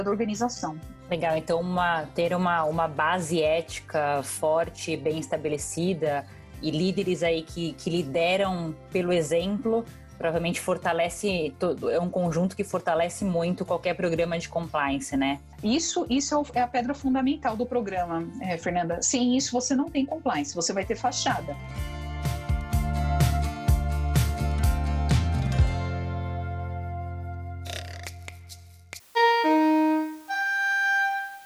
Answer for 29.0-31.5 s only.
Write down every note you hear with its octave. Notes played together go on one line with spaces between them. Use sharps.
A#4
D#4
G5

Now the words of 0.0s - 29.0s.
da organização. Legal, então uma, ter uma, uma base ética forte, bem estabelecida e líderes aí que, que lideram pelo exemplo provavelmente fortalece é um conjunto que fortalece muito qualquer programa de compliance, né? Isso, isso é, é a pedra fundamental do programa, é, Fernanda. Sem isso você não tem compliance, você vai ter fachada.